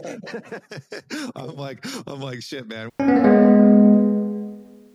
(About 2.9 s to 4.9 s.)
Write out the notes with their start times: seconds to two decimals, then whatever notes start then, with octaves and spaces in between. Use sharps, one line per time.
3.00 C#4
3.08 B3
3.16 A#3
3.24 G#3 B3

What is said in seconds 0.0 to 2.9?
I'm like, I'm like, shit, man.